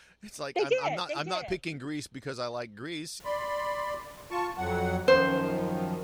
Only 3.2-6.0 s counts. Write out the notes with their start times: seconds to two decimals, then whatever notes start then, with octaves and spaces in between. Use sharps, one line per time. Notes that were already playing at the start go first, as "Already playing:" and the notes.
3.25 D5 B5 C6
4.31 F4 A5 C#6
4.58 F2 F#3 F#5
5.08 F#2 D#3 F3 C5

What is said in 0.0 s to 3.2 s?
It's like I'm, I'm, not. They I'm did. not picking Greece because I like Greece.